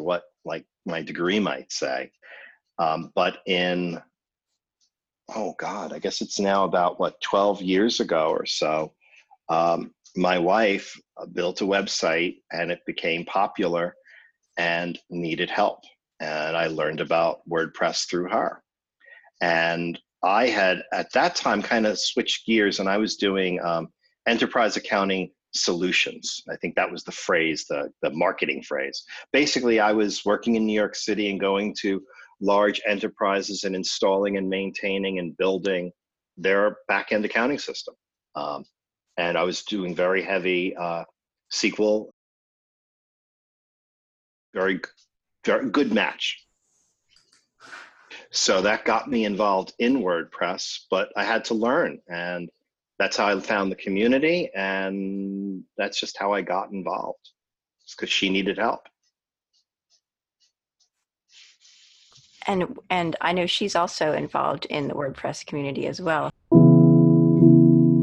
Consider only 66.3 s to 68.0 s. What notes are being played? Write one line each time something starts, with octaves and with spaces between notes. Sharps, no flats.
C#3 E3 B3 E4
C#3 E3 B3 E4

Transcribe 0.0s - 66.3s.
what like my degree might say. Um, but in oh god, I guess it's now about what 12 years ago or so. Um, my wife uh, built a website and it became popular and needed help. and I learned about WordPress through her. And I had at that time kind of switched gears and I was doing um, enterprise accounting solutions. I think that was the phrase, the, the marketing phrase. Basically, I was working in New York City and going to large enterprises and installing and maintaining and building their back end accounting system. Um, and I was doing very heavy uh, SQL. Very, very good match. So that got me involved in WordPress, but I had to learn. And that's how I found the community. And that's just how I got involved because she needed help. And and I know she's also involved in the WordPress community as well.